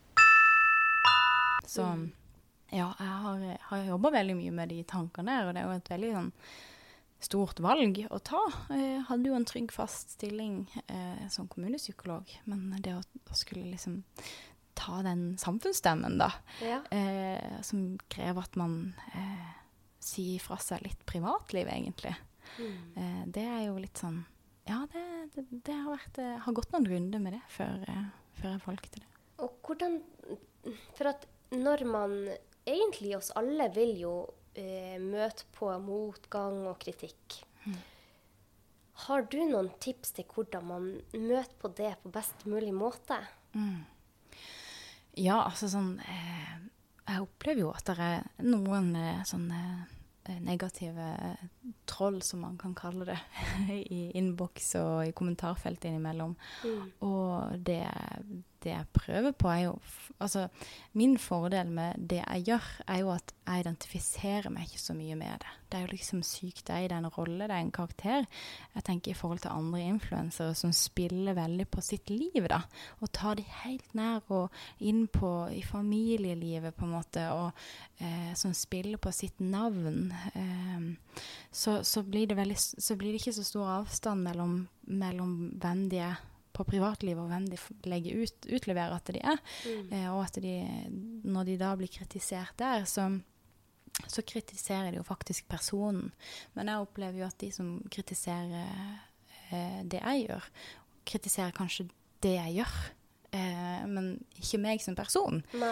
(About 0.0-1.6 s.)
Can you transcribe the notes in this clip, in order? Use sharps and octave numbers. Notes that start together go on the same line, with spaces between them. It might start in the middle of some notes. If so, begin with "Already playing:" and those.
E6 A6 E7
B5 D#6 F#6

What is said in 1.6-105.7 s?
Så mm. ja, jeg har, har jobba veldig mye med de tankene der, og det er jo et veldig sånn stort valg å ta. Jeg hadde jo en trygg, fast stilling eh, som kommunepsykolog, men det å, å, skulle liksom ta den samfunnsstemmen, da, ja. eh, som krever at man eh, sier fra seg litt privatliv, egentlig, mm. Eh, det er jo litt sånn Ja, det, det, det har, vært, eh, har gått noen runder med det før, eh, før jeg valgte det. Og hvordan For at når man Egentlig oss alle vil jo eh, møte på motgang og kritikk. Mm. Har du noen tips til hvordan man møter på det på best mulig måte? Mm. Ja, altså sånn eh, Jeg opplever jo at det er noen eh, sånne eh, negative troll, som man kan kalle det, i innboks og i kommentarfeltet innimellom. Mm. Og det det jeg prøver på, er jo Altså, min fordel med det jeg gjør, er jo at jeg identifiserer meg ikke så mye med det. Det er jo liksom sykt. Det er en rolle, det er en karakter. Jeg tenker i forhold til andre influensere som spiller veldig på sitt liv, da. Og tar de helt nær og inn på i familielivet, på en måte, og eh, som spiller på sitt navn. Eh, så, så, blir veldig, så blir det ikke så stor avstand mellom, mellom hvem de er på privatlivet og hvem de legger ut, utleverer at de er. Mm. Eh, og at de, når de da blir kritisert der, så, så, kritiserer de jo faktisk personen. Men jeg opplever jo at de som kritiserer eh, det jeg gjør, kritiserer kanskje det jeg gjør, eh, men ikke meg som person.